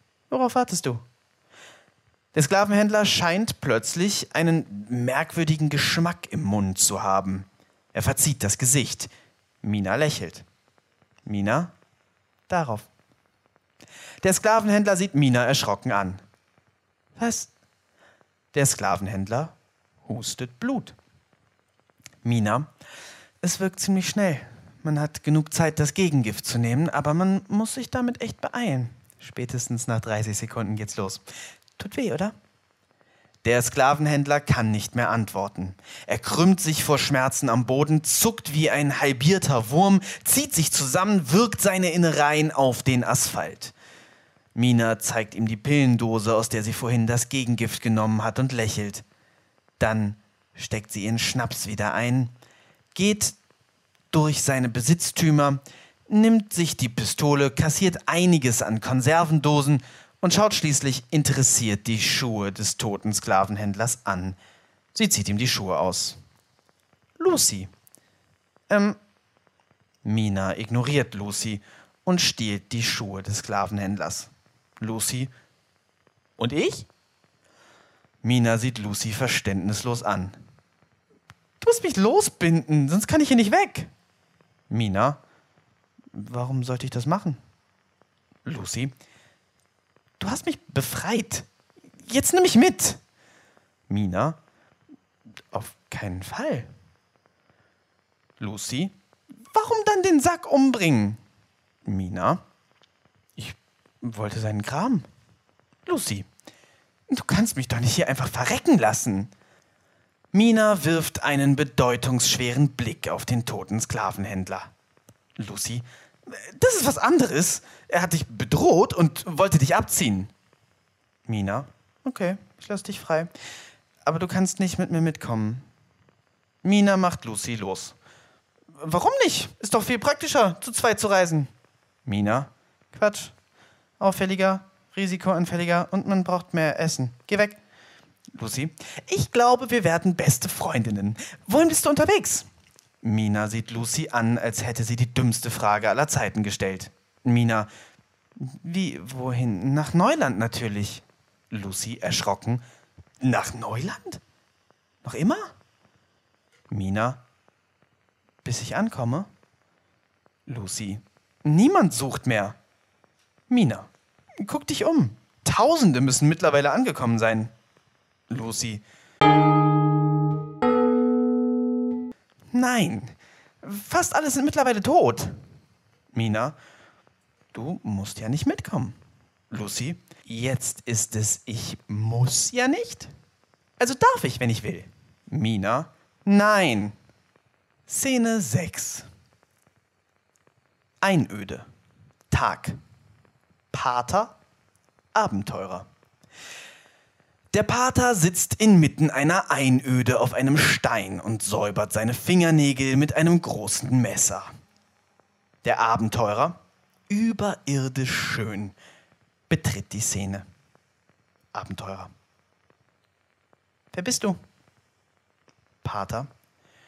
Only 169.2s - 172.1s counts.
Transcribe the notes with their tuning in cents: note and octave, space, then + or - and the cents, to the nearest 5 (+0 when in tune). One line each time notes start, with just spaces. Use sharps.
D3 +40 D#4 +0 G#4 +0
B3 +0 A4 -25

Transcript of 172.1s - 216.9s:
nein, fast alle sind mittlerweile tot. Mina, du musst ja nicht mitkommen. Lucy, jetzt ist es, ich muss ja nicht. Also darf ich, wenn ich will. Mina, nein. Szene 6. Einöde. Tag. Pater. Abenteurer. Der Pater sitzt inmitten einer Einöde auf einem Stein und säubert seine Fingernägel mit einem großen Messer. Der Abenteurer, überirdisch schön, betritt die Szene. Abenteurer. Wer bist du? Pater.